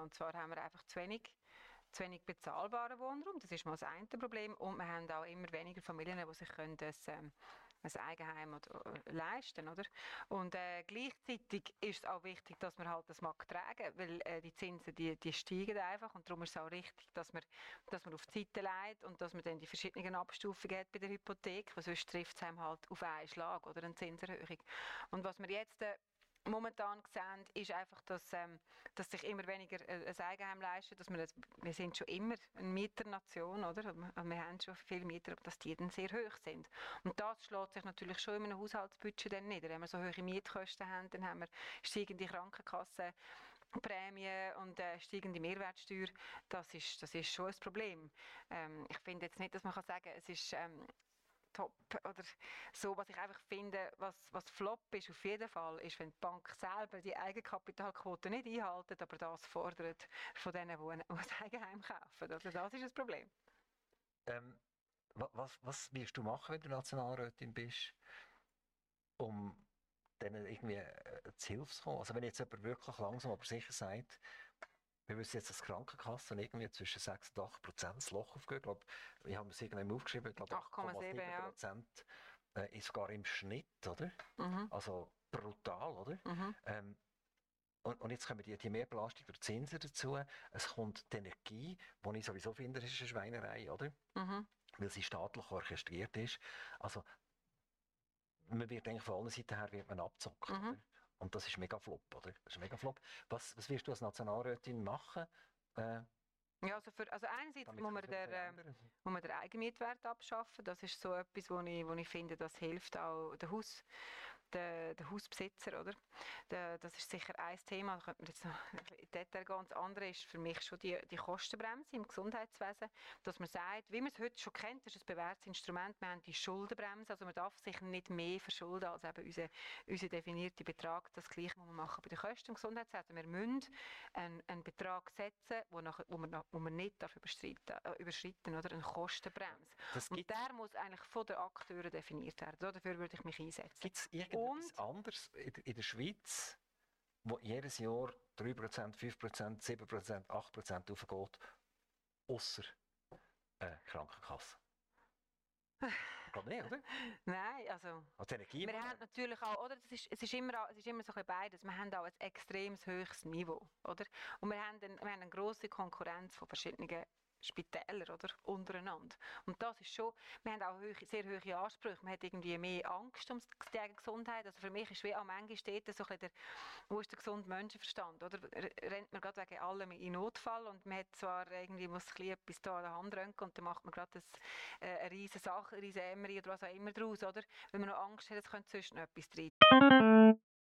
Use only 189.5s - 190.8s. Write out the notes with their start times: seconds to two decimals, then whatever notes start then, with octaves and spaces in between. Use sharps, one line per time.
189.62 D#5
189.71 C4
189.81 C#4
189.91 C4
190.00 A3